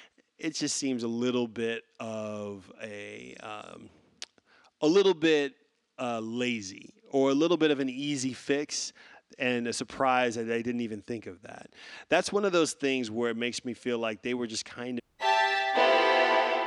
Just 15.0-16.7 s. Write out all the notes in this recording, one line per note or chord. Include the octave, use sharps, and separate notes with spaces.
G4 E5 A5 A6 B6
B3 E4 F4 G4 A4 C5